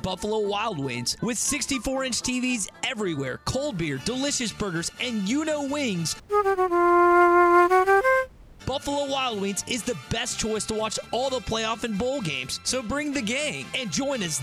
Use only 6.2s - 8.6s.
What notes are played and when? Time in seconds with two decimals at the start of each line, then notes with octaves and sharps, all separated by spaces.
6.30 G#4
6.43 G4
6.56 F#4
6.69 F4
7.69 F#4
7.85 G4
8.02 C5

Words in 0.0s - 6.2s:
Buffalo Wild Wings. With 64 inch TVs everywhere, cold beer, delicious burgers, and you know wings,